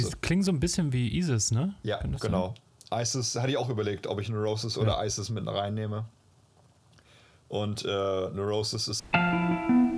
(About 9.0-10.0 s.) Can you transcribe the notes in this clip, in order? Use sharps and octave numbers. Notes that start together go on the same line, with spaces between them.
F3 F5 A5
E4
E4
B3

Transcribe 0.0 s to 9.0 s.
Die klingen so ein bisschen wie Isis, ne? Ja, das genau. ISIS hatte ich auch überlegt, ob ich Neurosis oder ISIS mit reinnehme. Und äh, Neurosis ist.